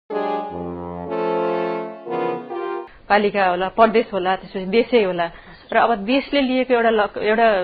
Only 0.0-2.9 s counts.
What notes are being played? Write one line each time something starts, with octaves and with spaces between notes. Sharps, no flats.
F#3 G#3 D4 G4 G#4
F2
F3 A3 C#4 F4 A4 C5
C#3 E3 F3 B3 F4 A#4
F4 G4 A#4